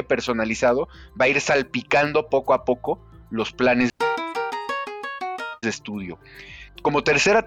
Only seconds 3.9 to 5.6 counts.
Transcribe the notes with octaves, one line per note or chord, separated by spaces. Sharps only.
G4 A#4
E4
G4 A#4
G#4 A#5
C#5
G#4
C#5
F#4
A#4 D#5